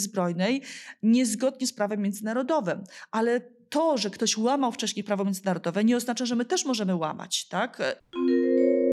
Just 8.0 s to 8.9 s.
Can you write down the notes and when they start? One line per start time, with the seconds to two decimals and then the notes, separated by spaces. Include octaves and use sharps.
8.13 C4 F4
8.28 A#4
8.43 C5
8.58 C#5